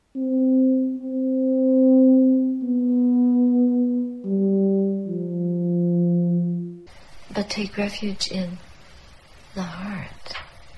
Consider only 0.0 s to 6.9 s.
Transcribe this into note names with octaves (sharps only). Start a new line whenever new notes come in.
C4
C4
B3
G3
F3